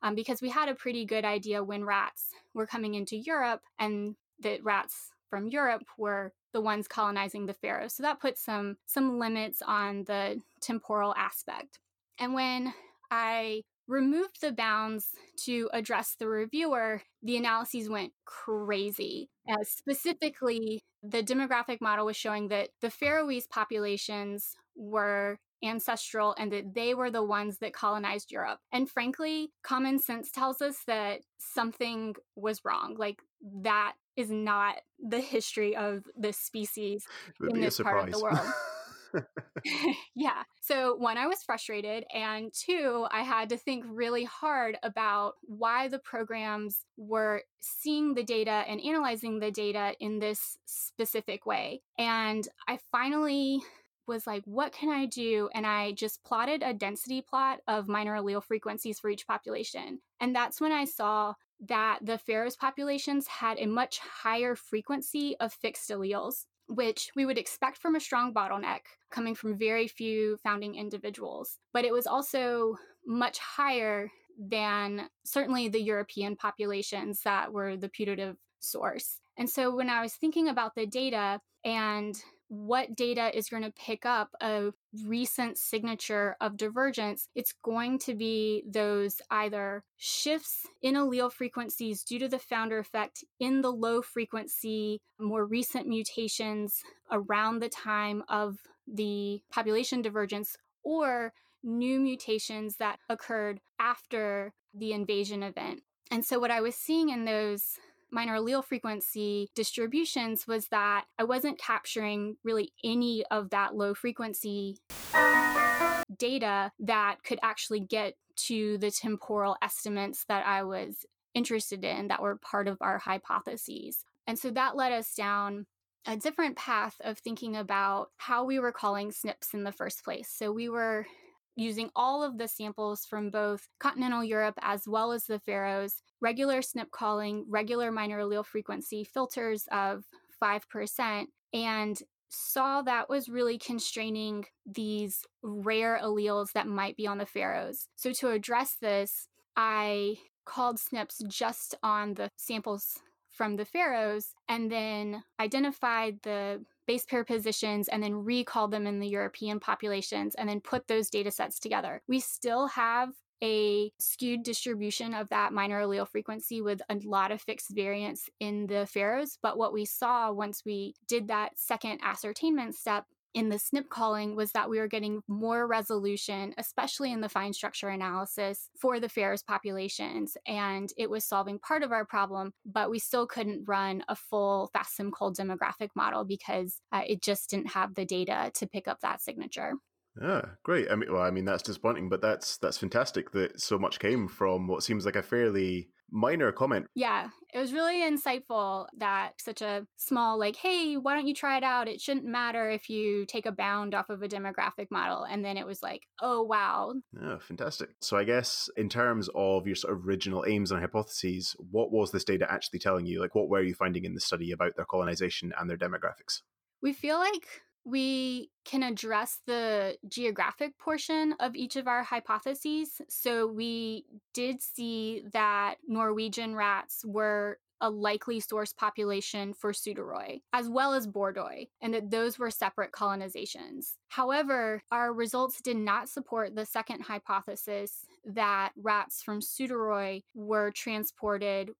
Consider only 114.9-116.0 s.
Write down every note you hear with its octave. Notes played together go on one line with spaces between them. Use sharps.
D4 B4 D#5 A#5
B3
D5 F5
E4